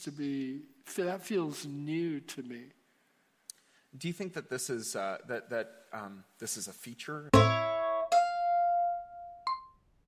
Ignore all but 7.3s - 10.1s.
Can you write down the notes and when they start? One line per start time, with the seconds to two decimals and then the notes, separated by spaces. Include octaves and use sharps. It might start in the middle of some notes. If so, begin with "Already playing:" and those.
7.34 A2 C4 E4 C#5
8.12 F5
9.47 C6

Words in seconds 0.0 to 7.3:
to be, that feels new to me. Do you think that this is, uh, that, that, um, this is a feature